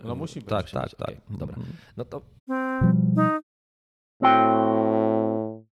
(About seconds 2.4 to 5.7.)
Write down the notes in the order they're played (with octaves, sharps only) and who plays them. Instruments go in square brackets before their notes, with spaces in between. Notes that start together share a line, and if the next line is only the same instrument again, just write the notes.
[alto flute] C4
[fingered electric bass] B2 F3 G3
[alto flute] D#4
[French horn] A2 [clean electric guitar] C4 F#4 G5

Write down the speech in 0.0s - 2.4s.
No musi być. Tak, tak, tak. Dobra. No to